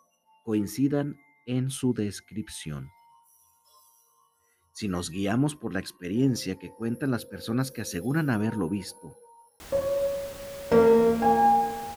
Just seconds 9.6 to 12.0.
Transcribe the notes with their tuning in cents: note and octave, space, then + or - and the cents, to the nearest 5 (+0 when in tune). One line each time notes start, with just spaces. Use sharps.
C#5 +10
A#3 -25
G#5 -35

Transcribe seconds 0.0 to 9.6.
coincidan en su descripción. Si nos guiamos por la experiencia que cuentan las personas que aseguran haberlo visto,